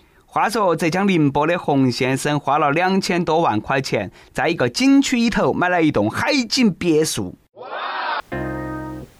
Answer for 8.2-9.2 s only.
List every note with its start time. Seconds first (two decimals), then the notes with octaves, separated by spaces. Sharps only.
8.32 C2 C4 D#4 F4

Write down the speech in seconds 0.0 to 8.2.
话说，浙江宁波的洪先生花了两千多万块钱，在一个景区里头买了一栋海景别墅。